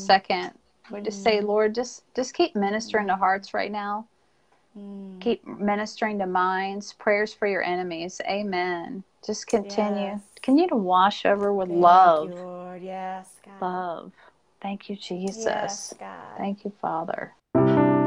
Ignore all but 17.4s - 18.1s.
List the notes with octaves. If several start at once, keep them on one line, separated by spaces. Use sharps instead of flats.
C3 G3 E4
D4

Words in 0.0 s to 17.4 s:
second. We just say, mm. Lord, just just keep ministering to hearts right now. Mm. Keep ministering to minds. Prayers for your enemies. Amen. Just continue. Yes. Continue to wash over with Thank love. You, Lord. Yes, God. Love. Thank you, Jesus. Yes. Thank you, Father.